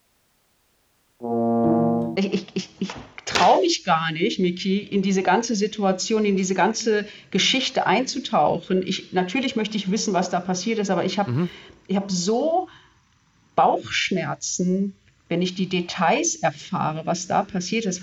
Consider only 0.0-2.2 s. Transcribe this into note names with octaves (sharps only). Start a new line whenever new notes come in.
A#2
E3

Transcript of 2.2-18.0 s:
Ich, ich, ich, ich traue mich gar nicht, Miki, in diese ganze Situation, in diese ganze Geschichte einzutauchen. Ich, natürlich möchte ich wissen, was da passiert ist, aber ich habe mhm. hab so Bauchschmerzen, wenn ich die Details erfahre, was da passiert ist.